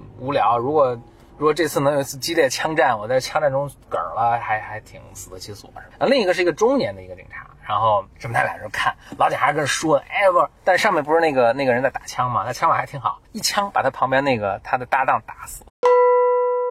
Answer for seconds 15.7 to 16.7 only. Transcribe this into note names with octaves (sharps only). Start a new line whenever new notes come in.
B4 B5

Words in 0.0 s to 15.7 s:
无聊。如果如果这次能有一次激烈枪战，我在枪战中嗝儿了，还还挺死得其所。然后另一个是一个中年的一个警察，然后什么他俩就看老李还是跟人说，哎不是，但上面不是那个那个人在打枪嘛，他枪法还挺好，一枪把他旁边那个他的搭档打死。